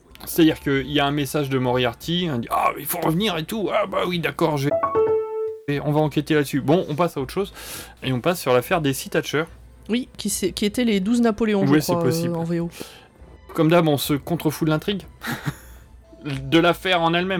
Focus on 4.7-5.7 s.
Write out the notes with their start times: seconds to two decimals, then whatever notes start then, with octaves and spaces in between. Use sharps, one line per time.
4.71 E5
4.83 C#6
4.95 A4
5.07 A4